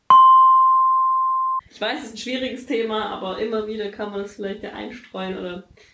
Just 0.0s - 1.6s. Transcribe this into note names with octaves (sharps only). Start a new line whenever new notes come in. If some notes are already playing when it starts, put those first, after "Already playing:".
C6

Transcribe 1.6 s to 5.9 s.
Ich weiß, es ist ein schwieriges Thema, aber immer wieder kann man das vielleicht ja einstreuen oder